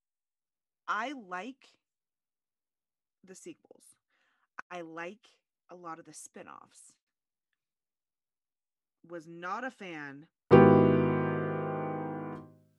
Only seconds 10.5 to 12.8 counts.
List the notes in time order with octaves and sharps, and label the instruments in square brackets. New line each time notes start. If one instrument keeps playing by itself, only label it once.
[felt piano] G#2 D#3 B3 E4 F#4 G4